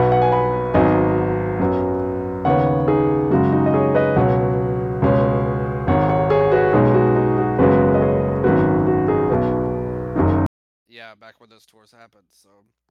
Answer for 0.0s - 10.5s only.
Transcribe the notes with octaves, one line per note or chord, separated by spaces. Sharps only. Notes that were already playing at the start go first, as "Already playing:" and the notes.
Already playing: B1 B2 B3 F#5 B5
F#5
G#5
F#5 B5
G#1 G#2 F#3 B3 D#5 G#5
F#2 F#3 B3
D#2 C#3 B3 C#5 F#5
D#4 G#4
F#2 C#3 G#3 F#4
D#4
D#5
G#4 C#5
B4 D#5
C#2 B2 F#3 C#5 F#5
C#2 B2 G#3 C#4
G#1 G#2 D#3 C#5 F#5
C#5 F#5
G#4 C#5
F#4 B4
B1 B2 G#3 C#4 D#4 G#4
F#4
D#4
F#4
F#1 F#2 C#3 G#3 B3 F#4 B4
D#5
G#4 C#5
G#1 F#2 D#3 B3 F#4 B4
F#4
D#4 G#4
B1 B2 B3
F#1 F#2 D#3 D#4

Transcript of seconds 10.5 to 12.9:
yeah, back when those tours happened. So